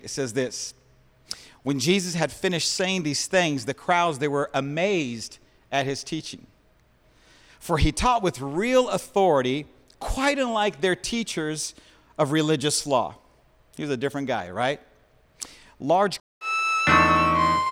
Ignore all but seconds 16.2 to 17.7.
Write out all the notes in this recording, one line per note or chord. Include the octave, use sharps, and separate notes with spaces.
E6
E2 F3 A3 D4 D#4 C#6
C6